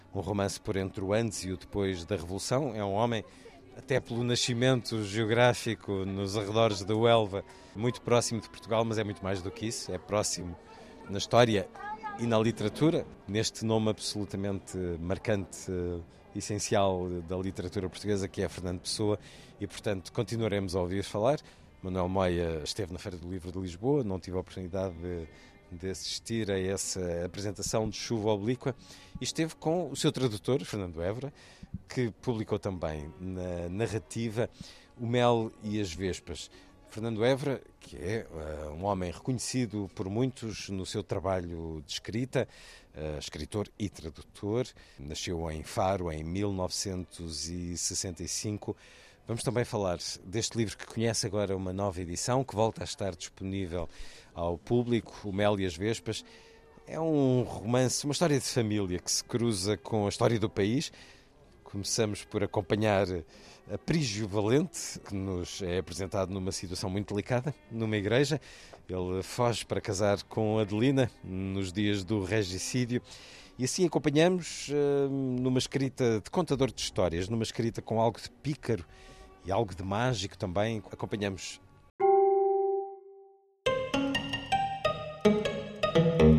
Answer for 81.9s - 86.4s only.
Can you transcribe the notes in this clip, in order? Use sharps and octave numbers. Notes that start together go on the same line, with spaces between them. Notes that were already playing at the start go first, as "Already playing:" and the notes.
F#4 G4 G5
C5
C#4
A#5
A#5
G5
D#5
G#3
C#5
D#5
E3
D#2